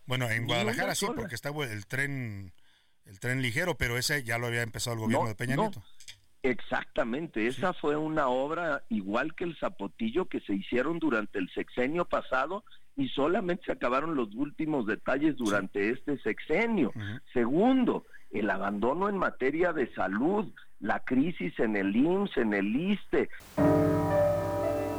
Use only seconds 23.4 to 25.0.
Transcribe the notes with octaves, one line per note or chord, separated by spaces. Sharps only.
A1 G2 D3 D#5
D5
E5